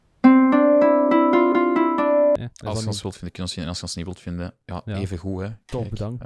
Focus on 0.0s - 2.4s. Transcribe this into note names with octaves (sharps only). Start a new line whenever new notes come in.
C4
D4
E4
E4
F4
F4
E4
D4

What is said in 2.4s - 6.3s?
Hè. Als je niet- ons wilt vinden, kun je ons zien. En als je ons niet wilt vinden, ja, even goed, hè. Top, Kijk, bedankt.